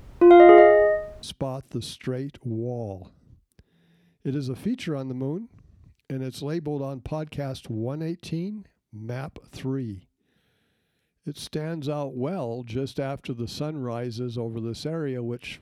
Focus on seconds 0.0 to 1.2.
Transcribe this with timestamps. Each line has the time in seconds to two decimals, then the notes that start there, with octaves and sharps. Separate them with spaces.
0.21 F4
0.31 F5
0.40 D#5
0.49 G#4
0.58 D#5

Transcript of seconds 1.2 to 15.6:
spot the straight wall. It is a feature on the moon, and it's labeled on podcast 118, map 3. It stands out well just after the sun rises over this area, which